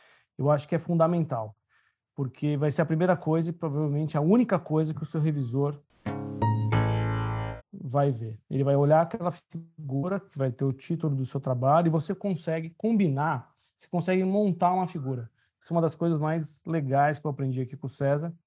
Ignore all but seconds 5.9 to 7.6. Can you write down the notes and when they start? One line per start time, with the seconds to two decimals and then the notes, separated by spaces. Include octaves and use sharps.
6.06 G#2 C#3
6.42 A2 A#5
6.72 A1 C#4 G#4 A4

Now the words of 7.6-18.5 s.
vai ver. Ele vai olhar aquela figura que vai ter o título do seu trabalho e você consegue combinar, você consegue montar uma figura. Isso é uma das coisas mais legais que eu aprendi aqui com o César.